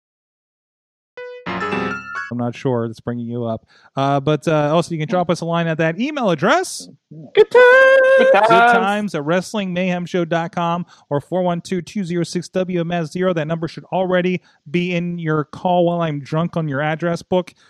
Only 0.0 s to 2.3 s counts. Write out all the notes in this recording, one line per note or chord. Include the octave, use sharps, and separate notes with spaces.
B4
A#1 F#2 F#3 F4 C6
G2 G#4 E6 A6
F2 B2 G3 C4 G#4 E7
F6
C#6 F#6 G#6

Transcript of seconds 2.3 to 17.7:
I'm not sure that's bringing you up. Uh, but uh, also, you can drop us a line at that email address. Good time. Good Good times. times at WrestlingMayhemShow.com or 412-206-WMS0. That number should already be in your call while I'm drunk on your address book